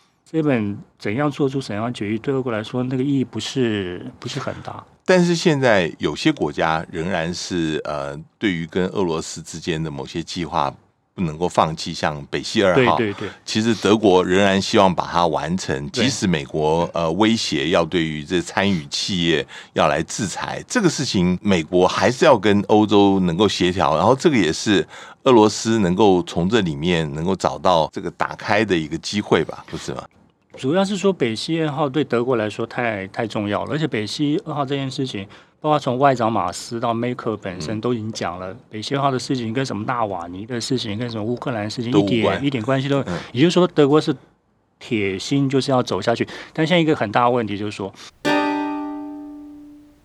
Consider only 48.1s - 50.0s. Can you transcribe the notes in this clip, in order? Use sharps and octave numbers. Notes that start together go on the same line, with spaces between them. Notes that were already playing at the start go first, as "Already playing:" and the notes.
D4 G4 D#5 A#5